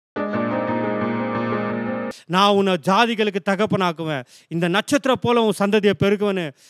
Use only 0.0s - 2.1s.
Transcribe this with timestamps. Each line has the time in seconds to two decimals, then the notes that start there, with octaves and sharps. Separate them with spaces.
0.16 G#3 D4
0.33 A#2 D4
0.51 C4 D#4
0.67 A#2 D#4
0.84 G#3
1.01 A#2
1.19 C4
1.35 A#2
1.52 G#3
1.70 A#2
1.86 C4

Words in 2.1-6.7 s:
நான் உன்னை ஜாதிகளுக்கு தகப்பனாக்குவேன். இந்த நட்சத்திரம் போல உன் சந்ததியை பெருக்குவேன்னு